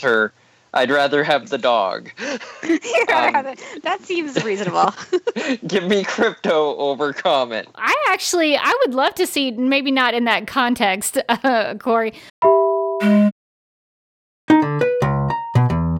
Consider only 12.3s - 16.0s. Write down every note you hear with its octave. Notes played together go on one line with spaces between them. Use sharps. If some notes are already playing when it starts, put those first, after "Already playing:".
G4 E5 B5
G#3
D#4
D3
B4
C#2
A#5
B2
E2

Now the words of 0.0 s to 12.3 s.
her. I'd rather have the dog. um, that seems reasonable. give me Krypto over Comet. I actually, I would love to see, maybe not in that context, uh, Corey,